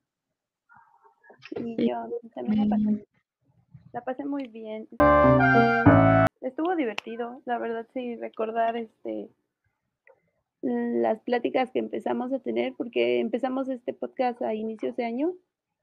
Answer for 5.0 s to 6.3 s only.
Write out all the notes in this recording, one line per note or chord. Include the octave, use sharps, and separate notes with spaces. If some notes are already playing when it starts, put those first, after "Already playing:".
Already playing: D2 C5 D5
C3
F5 G5
A#3
A1 E5 F#5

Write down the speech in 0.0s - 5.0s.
Y yo también la pasé, la pasé muy bien.